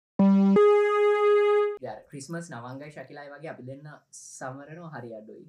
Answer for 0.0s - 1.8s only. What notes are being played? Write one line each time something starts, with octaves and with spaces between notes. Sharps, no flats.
G3
G#4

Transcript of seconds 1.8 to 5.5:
ක්‍රිස්මස් නවංගයි ශකිලායි වගේ අපි දෙන්න සමරනෝ හරි අඩුයි.